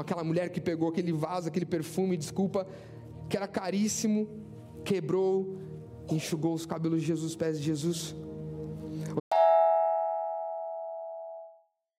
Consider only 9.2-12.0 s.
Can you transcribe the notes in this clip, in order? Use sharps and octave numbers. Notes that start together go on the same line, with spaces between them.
E5 F#5 G#5 A#5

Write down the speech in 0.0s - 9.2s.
aquela mulher que pegou aquele vaso, aquele perfume, desculpa, que era caríssimo, quebrou, enxugou os cabelos de Jesus, os pés de Jesus. Ou